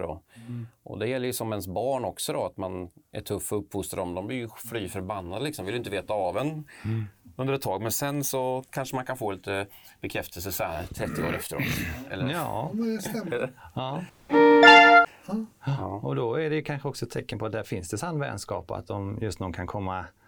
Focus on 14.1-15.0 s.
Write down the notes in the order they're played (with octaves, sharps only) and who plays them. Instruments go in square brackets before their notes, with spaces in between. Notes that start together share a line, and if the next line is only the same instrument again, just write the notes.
[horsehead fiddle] D4 A#4
[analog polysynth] F5 [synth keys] A5 A6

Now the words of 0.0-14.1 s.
Då. Och det gäller ju som ens barn också då, att man är tuff och uppfostrar dem. De blir ju fly förbannade liksom, vill inte veta av en under ett tag. Men sen så kanske man kan få lite bekräftelse så här 30 år efteråt. Eller? Ja, stämmer.